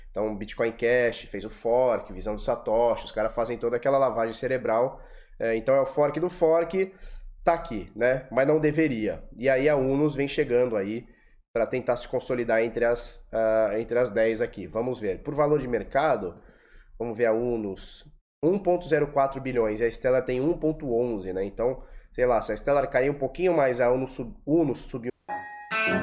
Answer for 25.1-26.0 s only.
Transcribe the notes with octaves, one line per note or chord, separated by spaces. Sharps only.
G#5 A#6
A3
C#2 F#2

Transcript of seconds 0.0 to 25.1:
Então, Bitcoin Cash fez o fork, visão do Satoshi, os caras fazem toda aquela lavagem cerebral. É, então, é o fork do fork, tá aqui, né? Mas não deveria. E aí a Unos vem chegando aí para tentar se consolidar entre as, uh, entre as 10 aqui. Vamos ver. Por valor de mercado, vamos ver a Unos. 1.04 bilhões, e a Stellar tem 1.11, né? Então, sei lá, se a Stellar cair um pouquinho mais, a Unos, sub, Unos subir